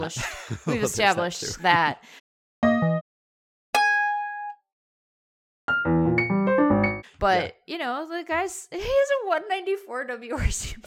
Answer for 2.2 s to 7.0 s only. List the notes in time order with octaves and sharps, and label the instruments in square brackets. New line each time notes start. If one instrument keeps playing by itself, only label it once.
[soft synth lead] A#3 [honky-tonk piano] D#5
[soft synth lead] E3
[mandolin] G#5
[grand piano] F6
E2
A#2
C#7
G3
C5
D4
G#1
C#7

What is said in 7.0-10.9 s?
But you know, the guy's he has a 194 WRC.